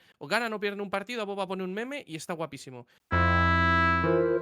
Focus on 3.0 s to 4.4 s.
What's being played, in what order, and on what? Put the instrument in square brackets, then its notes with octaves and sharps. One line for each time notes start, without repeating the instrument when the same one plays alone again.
[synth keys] F2 [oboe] E4
[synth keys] E3 [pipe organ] F4 A#4 C5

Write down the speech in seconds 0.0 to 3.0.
que o ganan o pierden un partido, Boba pone un meme y está guapísimo.